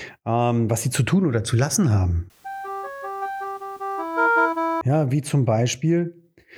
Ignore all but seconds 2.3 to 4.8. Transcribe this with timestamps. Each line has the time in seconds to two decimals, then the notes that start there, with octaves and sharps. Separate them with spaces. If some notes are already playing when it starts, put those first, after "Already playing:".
2.45 G5
2.64 G4
2.84 C#5
3.03 G4
3.22 G5
3.41 G4
3.60 G4
3.80 G4
3.98 E4
4.17 A#4
4.36 E4
4.56 E4